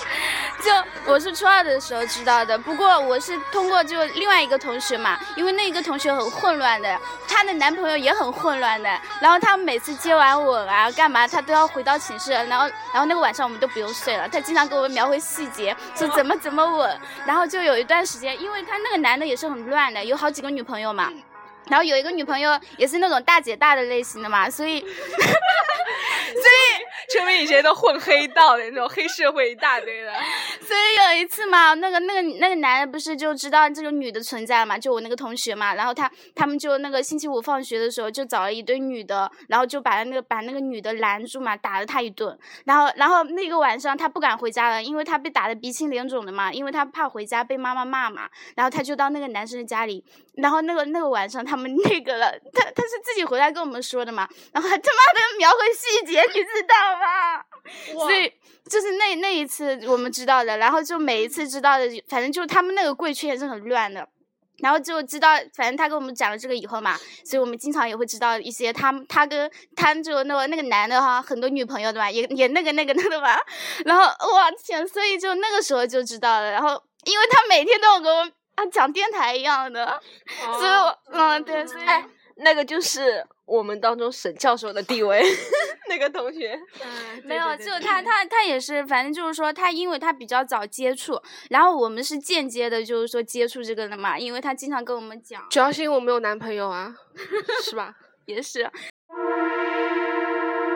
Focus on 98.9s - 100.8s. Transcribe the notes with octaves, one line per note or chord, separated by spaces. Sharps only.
E4 F4 A#4